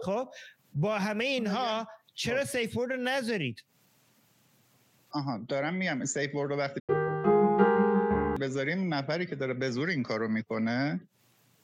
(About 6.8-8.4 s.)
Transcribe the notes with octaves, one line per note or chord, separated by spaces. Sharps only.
D#3 G4
D#3
G#3 F4 G#4
G#3
G#3 G4 A#4
G#3
G#3
D2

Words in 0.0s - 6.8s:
خب با همه اینها چرا safe word رو نذارید؟ آها دارم میگم safe word رو وقتی